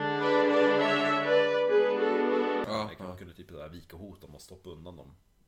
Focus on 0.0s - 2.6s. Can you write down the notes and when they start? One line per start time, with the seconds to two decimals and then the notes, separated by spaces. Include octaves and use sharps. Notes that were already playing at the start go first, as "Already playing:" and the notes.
Already playing: D3 G#3 D4
0.20 B4 D5
0.49 B4 D5
0.79 C#5 E5
1.23 B4 D5
1.68 G#3 B3 D4 G#4 B4
1.98 F#4 A4
2.28 F#4 A4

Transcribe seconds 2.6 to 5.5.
Ja, ja. De kunde typ där vika ihop dem och stoppa undan dem.